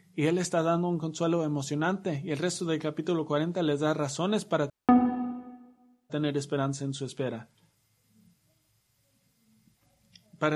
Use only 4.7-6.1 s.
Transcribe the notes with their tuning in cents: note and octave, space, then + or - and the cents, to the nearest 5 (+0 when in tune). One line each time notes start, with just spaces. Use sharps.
B3 +5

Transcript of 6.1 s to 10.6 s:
tener esperanza en su espera. Para